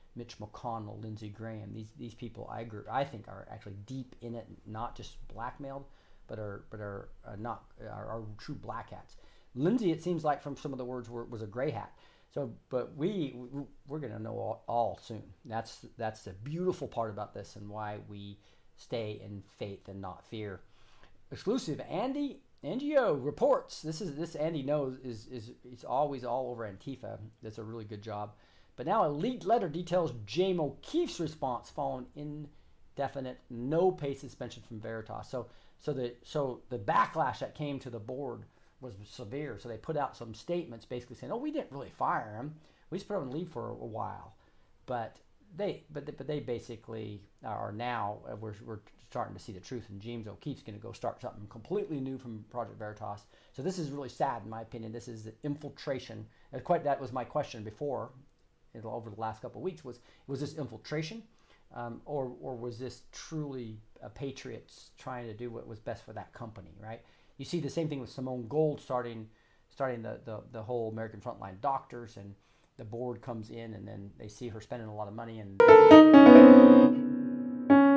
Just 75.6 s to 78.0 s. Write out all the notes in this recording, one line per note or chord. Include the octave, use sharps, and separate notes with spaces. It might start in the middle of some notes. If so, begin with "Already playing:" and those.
Already playing: A#4 B4
A4
D#4
C#4
B3
C4
C#4